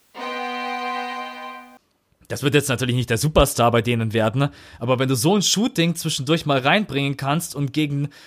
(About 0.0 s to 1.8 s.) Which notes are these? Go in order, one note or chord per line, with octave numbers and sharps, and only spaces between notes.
B3 D#5 G5 C6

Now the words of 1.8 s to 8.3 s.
das wird jetzt natürlich nicht der Superstar bei denen werden, ne? aber wenn du so ein Shooting zwischendurch mal reinbringen kannst und gegen